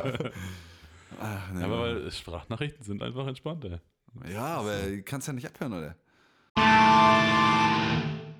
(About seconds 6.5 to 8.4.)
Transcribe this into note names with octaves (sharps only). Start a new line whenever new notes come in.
D#2 A2 A3 A5 C6 D6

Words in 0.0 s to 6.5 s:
Ach, nee, Aber weil Sprachnachrichten sind einfach entspannter. ja, aber du kannst ja nicht abhören, oder?